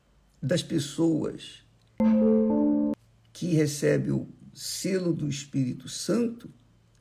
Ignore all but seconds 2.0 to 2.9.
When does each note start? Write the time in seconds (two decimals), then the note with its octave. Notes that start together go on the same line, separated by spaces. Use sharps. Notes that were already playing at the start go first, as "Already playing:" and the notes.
Already playing: A3 C5
2.21 A4
2.50 D4